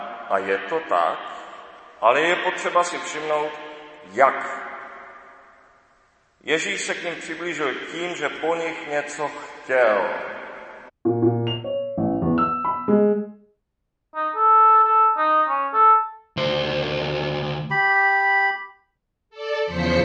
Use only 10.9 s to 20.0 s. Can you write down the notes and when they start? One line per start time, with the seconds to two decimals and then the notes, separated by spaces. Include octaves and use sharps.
11.05 A#2
11.22 A#2
11.47 F7
11.64 C#5
11.98 A1
12.22 E2
12.38 E6
12.65 B5
12.88 G#3
14.15 D#4
14.35 A4
14.84 A4
15.17 D#4
15.48 C#4
15.73 A4
16.37 D2 C5
17.70 G4 B5
19.30 A4 D5
19.64 E2 C#3 F3 C5 B6 C#7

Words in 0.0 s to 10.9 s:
a je to tak, ale je potřeba si všimnout, jak. Ježíš se k ním přiblížil tím, že po nich něco chtěl.